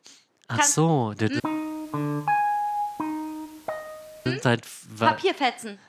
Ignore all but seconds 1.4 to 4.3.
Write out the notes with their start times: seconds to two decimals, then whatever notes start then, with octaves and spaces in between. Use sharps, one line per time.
1.45 D#4
1.94 D3
2.28 G#5
3.00 D#4
3.68 D#5